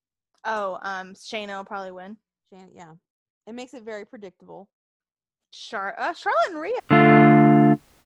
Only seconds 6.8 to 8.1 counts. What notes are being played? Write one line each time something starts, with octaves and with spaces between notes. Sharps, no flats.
D3 A3 F4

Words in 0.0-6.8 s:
Oh, um, Shayna will probably win. Jan- yeah. It makes it very predictable. Char- uh, Charlotte and Rhea.